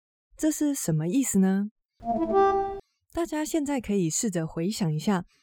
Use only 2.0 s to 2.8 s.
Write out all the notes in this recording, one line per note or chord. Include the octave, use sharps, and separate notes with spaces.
A#3
A3
E4
A3
G4